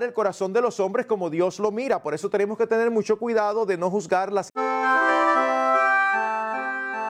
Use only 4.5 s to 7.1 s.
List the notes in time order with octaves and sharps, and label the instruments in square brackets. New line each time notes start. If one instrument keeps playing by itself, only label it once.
[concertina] C4 A4
C5
E4
G4
D5
D5
C4 E5
G4 G5
A3 A5
A5
C4 G4 G5
A3 A5